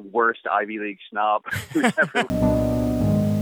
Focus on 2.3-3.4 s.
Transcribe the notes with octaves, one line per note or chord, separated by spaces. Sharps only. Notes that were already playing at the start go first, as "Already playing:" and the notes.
Already playing: C2 A#2 F#3 B3 D4 D#5
C2 A#2 F#3 B3 D4
G#2 D#3 G#3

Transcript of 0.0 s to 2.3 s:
worst Ivy League snob who's ever